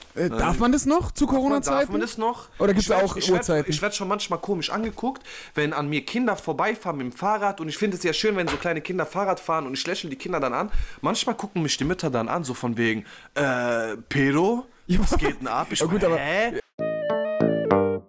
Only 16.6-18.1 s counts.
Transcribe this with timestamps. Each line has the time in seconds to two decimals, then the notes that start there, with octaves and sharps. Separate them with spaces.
16.79 A1 D#5
17.02 D5
17.10 A3
17.25 D#5
17.40 A1
17.48 D5
17.65 A4
17.71 G2 A#4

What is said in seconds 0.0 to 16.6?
Äh, darf man das noch zu Darf man Corona-Zeiten? das noch? Oder Ich werd- auch ich werd- Uhrzeiten? Ich werde schon manchmal komisch angeguckt, wenn an mir Kinder vorbeifahren mit dem Fahrrad. Und ich finde es ja schön, wenn so kleine Kinder Fahrrad fahren und ich lächle die Kinder dann an. Manchmal gucken mich die Mütter dann an, so von wegen, äh, Pedo? Ja. Was geht denn ab? Ich Ja, gut, aber- hä?